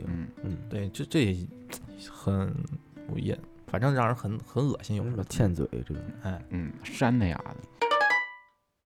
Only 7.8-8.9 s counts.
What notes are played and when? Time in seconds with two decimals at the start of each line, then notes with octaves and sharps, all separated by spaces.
7.81 A#4
7.91 D5
8.01 G#5
8.10 B5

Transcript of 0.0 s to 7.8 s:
嗯，嗯对，这这也很也反正让人很很恶心，有有什么时候。欠嘴这种，哎，嗯，扇的呀的，